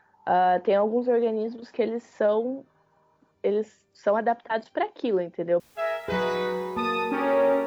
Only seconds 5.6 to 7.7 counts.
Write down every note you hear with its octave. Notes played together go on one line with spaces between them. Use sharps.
G#4 A#4 E5
F#3 D#4 F#4 G#4 B4
A#3 A5 D#6
C#4 G4 A4 A#4